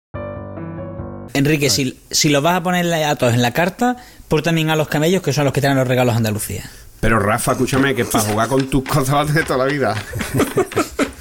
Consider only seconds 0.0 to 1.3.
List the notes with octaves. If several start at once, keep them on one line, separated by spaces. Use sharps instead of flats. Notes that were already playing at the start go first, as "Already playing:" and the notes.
G1 D5
G1
E3
G1 C#5
G1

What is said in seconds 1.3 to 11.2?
Enrique, si, si los vas a poner a todos en la carta, pon también a los camellos, que son los que traen los regalos a Andalucía. Pero Rafa, escúchame, que para jugar con tus cosas vas de toda la vida.